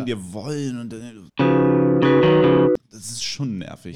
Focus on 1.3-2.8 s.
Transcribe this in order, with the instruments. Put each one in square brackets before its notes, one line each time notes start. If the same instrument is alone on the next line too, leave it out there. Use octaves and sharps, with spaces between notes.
[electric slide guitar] C#3 F3 [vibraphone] D#4 F#4 B4
[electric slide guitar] C#3 [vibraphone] D#4 F#4 B4
[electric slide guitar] D#3 F#3
C#3 F3